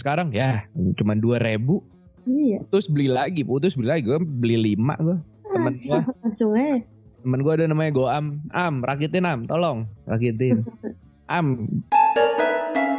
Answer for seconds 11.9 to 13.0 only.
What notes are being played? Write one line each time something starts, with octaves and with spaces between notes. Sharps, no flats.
G#5 A5
A#4 C#5 D5
D#4 B4 E5
C#4 E5 F5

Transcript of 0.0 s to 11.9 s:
sekarang ya cuma dua ribu, Iya. terus beli lagi, putus beli lagi, gue beli lima gue. Temen gua, Langsung aja. temen gue ada namanya Goam, Am, rakitin Am, tolong, rakitin. Am,